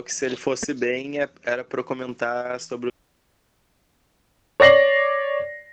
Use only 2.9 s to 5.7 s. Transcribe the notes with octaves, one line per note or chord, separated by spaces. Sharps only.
C#5 D5 A#6 C7 F#7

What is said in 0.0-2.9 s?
que se ele fosse bem, é- era pra eu comentar sobre